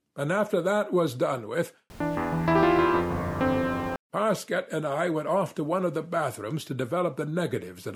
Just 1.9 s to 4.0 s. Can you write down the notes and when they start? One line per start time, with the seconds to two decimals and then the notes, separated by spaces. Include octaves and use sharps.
2.00 E3 D4
2.17 E2
2.32 E3
2.47 E2 E4
2.55 G4
2.63 E3 F4
2.78 E2 F4
2.94 F2
3.10 G1
3.26 G1
3.41 D3 C4
3.57 F2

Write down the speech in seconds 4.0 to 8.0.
Parsket and I went off to one of the bathrooms to develop the negatives that